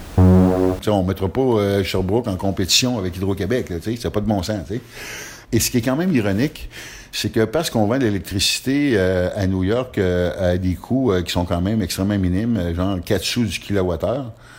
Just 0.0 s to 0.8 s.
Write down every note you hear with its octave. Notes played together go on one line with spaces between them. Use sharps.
F#2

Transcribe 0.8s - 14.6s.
T'sais, on ne mettra pas Sherbrooke en compétition avec Hydro-Québec. C'est pas de bon sens. Et ce qui est quand même ironique, c'est que parce qu'on vend de l'électricité euh, à New York euh, à des coûts euh, qui sont quand même extrêmement minimes, genre 4 sous du kilowattheure,